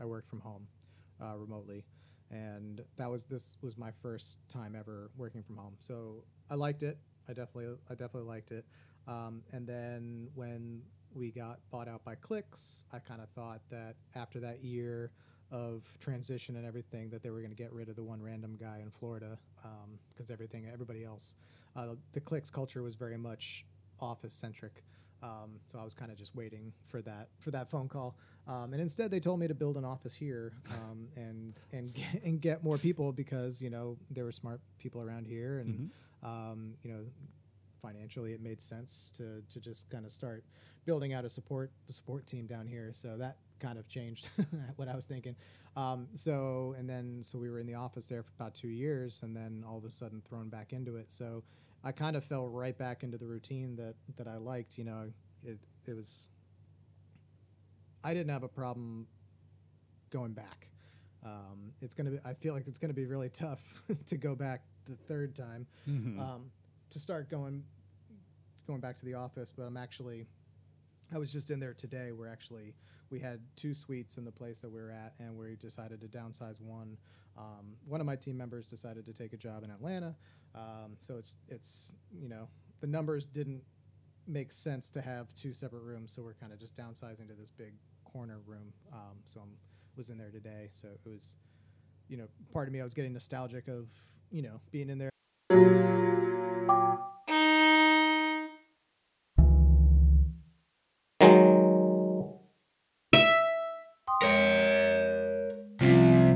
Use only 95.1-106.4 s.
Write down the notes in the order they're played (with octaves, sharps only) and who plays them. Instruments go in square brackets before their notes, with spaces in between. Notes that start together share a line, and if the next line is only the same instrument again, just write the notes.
[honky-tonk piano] A#2 F#3 [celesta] G4
[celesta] G5 D6
[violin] D#4
[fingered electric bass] C#2 D#3 E3
[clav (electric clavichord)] D#3 F#3 G#3
[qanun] E5
[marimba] G5 C6 D#6
[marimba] G#3 [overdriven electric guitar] A#4 C#5
[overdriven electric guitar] C2 C3 [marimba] F3 C#4 F4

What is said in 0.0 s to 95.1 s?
I worked from home, uh, remotely, and that was this was my first time ever working from home. So I liked it. I definitely I definitely liked it. Um, and then when we got bought out by Cliqz, I kind of thought that after that year of transition and everything that they were going to get rid of the one random guy in Florida because everything everybody else uh, the Cliqz culture was very much office centric um, so I was kind of just waiting for that for that phone call. Um, and instead they told me to build an office here um, and and get, and get more people because you know there were smart people around here and um, you know financially it made sense to to just kind of start building out a support the support team down here. So that kind of changed what I was thinking. Um, so and then so we were in the office there for about two years, and then all of a sudden thrown back into it. So I kind of fell right back into the routine that that I liked. You know, it it was. I didn't have a problem going back. Um, it's gonna be. I feel like it's gonna be really tough to go back the third time um, to start going going back to the office. But I'm actually. I was just in there today. Where actually we had two suites in the place that we were at, and we decided to downsize one. Um, one of my team members decided to take a job in Atlanta, um, so it's it's you know the numbers didn't make sense to have two separate rooms, so we're kind of just downsizing to this big corner room. Um, so I was in there today, so it was you know, part of me I was getting nostalgic of you know being in there